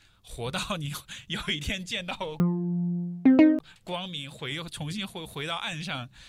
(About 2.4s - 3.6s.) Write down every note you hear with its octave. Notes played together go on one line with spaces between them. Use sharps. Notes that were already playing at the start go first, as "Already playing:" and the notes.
Already playing: F3
C4
D#4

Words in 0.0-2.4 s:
活到你有一天见到